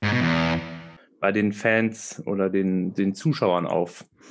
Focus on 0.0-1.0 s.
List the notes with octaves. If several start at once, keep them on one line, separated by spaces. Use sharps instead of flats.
G#2
B2
E2